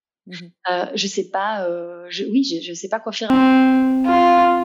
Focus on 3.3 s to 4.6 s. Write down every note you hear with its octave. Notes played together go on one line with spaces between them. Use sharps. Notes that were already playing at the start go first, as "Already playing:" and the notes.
Already playing: C4
F4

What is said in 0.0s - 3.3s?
Mmh. Euh, je sais pas, euh, je, oui, je, je sais pas quoi faire.